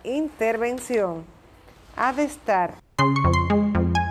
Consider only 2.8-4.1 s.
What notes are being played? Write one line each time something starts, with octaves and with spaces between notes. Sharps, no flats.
C#3 C6
C#6
F2
C6
G#3
F2
G#5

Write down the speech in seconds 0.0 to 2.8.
intervención ha de estar